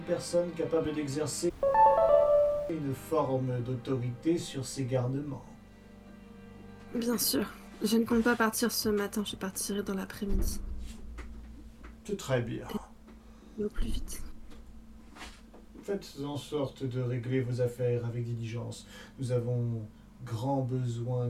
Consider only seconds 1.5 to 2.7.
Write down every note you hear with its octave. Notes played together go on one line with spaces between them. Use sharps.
C#5
A5
C#5
E5
D5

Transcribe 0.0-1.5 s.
personne capable d'exercer